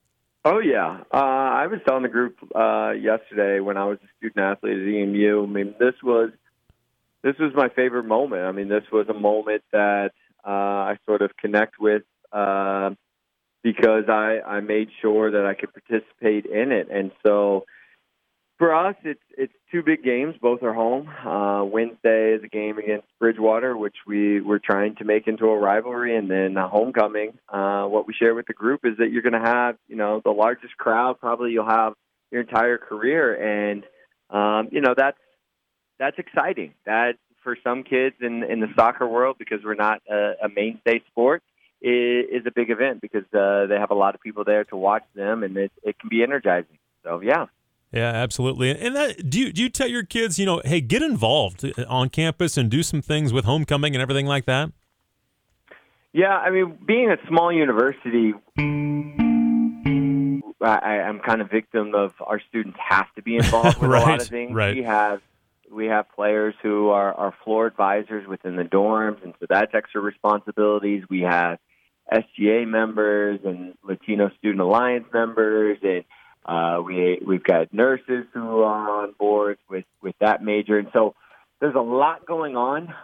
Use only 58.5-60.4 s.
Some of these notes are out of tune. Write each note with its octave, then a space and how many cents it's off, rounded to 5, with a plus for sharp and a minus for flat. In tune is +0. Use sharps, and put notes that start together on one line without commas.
D3 +0 D4 -5
A#3 -5 D4 +0
D3 +0 C#4 +0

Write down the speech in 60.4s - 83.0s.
I, I'm kind of victim of our students have to be involved with right, a lot of things. Right. We have we have players who are, are floor advisors within the dorms, and so that's extra responsibilities. We have SGA members and Latino Student Alliance members, and uh, we we've got nurses who are on board with with that major, and so there's a lot going on.